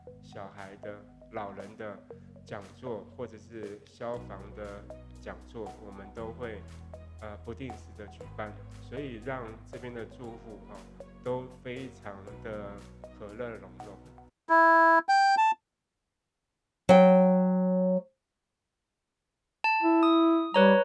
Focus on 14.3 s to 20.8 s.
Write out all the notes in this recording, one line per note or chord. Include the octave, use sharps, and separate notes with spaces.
E4
G5
A5
F#3 G5
A5
E4
D#6
G3 B4 C#5 A#5